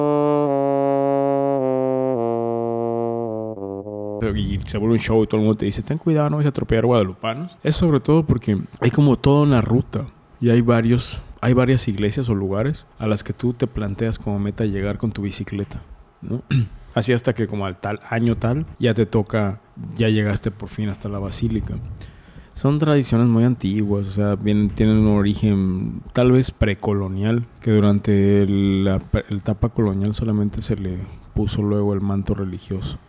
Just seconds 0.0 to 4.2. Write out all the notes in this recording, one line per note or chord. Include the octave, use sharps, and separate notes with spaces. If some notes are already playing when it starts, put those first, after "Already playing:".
Already playing: D3
C#3
C3
A#2
A2
G2
G#2